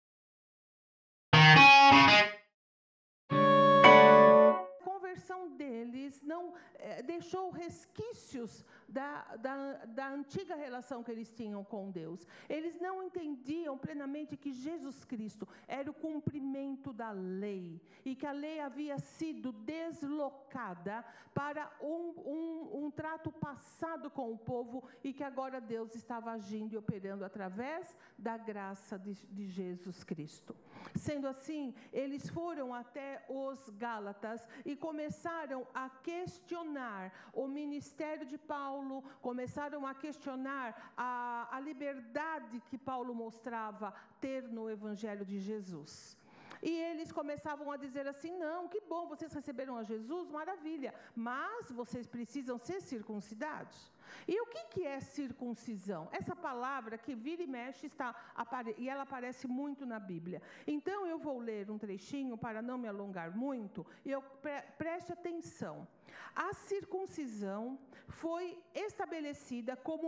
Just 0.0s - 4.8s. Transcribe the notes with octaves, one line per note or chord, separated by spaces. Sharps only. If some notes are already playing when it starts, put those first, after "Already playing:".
D#3
C#4
C#3
G#3
D3 G3 G#3 C#5
A3 D4 F#4 F#5 B5